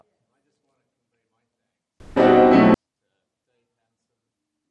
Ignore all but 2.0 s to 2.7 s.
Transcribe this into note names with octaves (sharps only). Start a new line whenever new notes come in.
B2 G3 C4 D#4 F#4
B2 F#3 A3 C4 E4